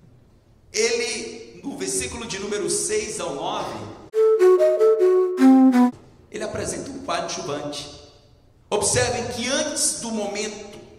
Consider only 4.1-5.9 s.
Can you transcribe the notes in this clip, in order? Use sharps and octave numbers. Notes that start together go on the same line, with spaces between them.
A4
F#4
D#5
A4
F#4
C4
B3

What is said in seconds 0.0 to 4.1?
Ele, no versículo de número 6 ao 9,